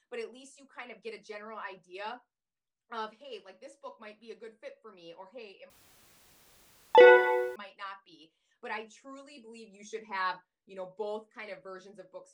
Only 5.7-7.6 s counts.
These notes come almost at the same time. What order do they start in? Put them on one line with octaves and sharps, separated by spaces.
A5 B4 F#4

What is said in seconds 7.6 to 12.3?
might not be. But I truly believe you should have you know both kind of versions of books